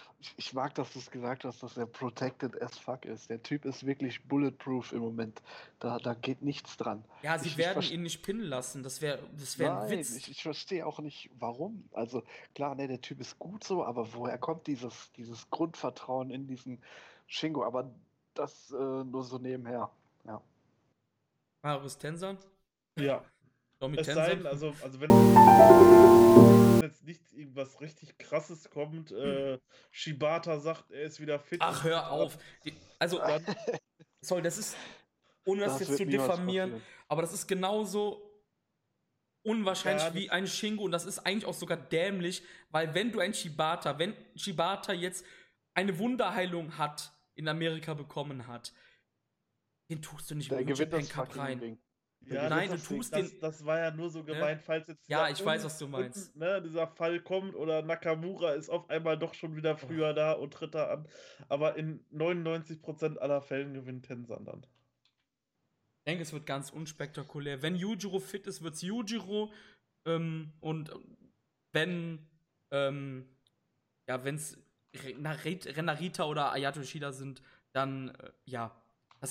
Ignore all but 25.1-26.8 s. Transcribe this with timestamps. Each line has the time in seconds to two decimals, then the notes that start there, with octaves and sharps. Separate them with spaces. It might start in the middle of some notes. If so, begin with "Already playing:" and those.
Already playing: A#2 G3 A#5
25.36 A5
25.47 G5
25.59 E5
25.70 F4
25.80 F4
25.92 F4
26.03 F4
26.36 A#2 G3